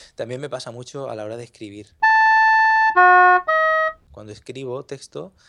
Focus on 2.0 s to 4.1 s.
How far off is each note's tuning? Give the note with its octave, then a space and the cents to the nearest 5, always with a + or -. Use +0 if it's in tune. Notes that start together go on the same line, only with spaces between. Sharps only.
A5 +5
F#4 -35
D#5 +35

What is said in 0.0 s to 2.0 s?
También me pasa mucho a la hora de escribir.